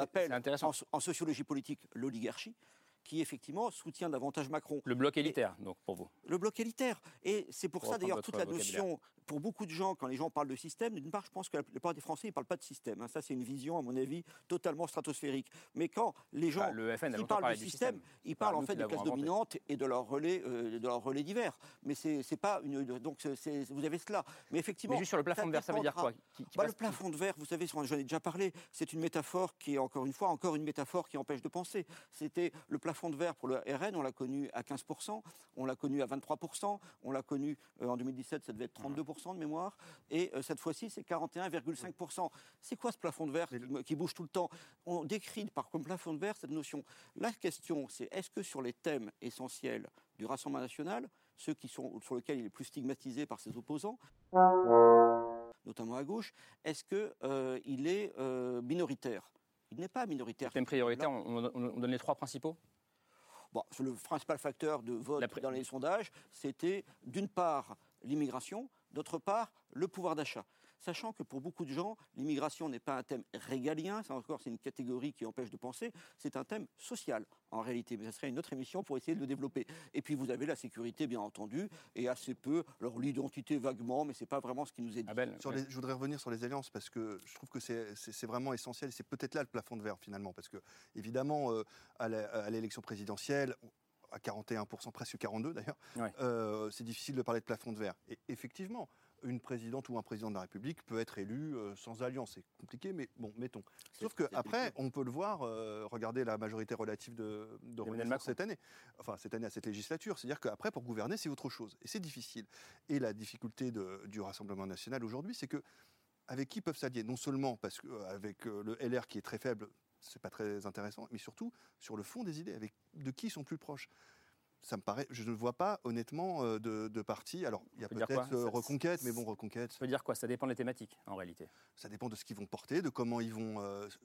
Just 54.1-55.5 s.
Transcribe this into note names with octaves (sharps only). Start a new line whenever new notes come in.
F#3
A#2